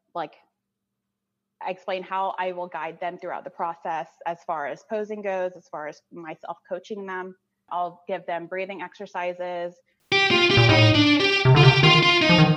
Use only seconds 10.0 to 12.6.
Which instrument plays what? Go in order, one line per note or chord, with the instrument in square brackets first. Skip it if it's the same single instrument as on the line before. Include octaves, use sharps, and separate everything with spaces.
[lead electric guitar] G4
F4
G4
[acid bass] A#2
[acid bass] A2 [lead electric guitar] D#4
[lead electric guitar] D4
G4
[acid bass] C3
[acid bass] D3 [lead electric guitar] F4
[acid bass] C3 [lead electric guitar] G4
[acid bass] D#3 [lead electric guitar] F4
[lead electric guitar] F4
D#4
[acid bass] F3
D#3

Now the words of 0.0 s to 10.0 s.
Like I explain how I will guide them throughout the process as far as posing goes, as far as myself coaching them. I'll give them breathing exercises.